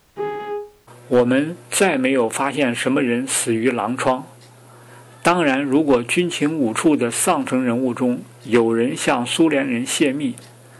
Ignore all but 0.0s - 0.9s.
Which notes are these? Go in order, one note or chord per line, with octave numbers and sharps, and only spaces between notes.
G#4